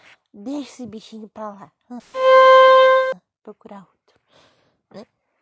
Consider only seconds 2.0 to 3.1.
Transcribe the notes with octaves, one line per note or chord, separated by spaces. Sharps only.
C5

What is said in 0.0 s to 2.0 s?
deixa esse bichinho pra lá,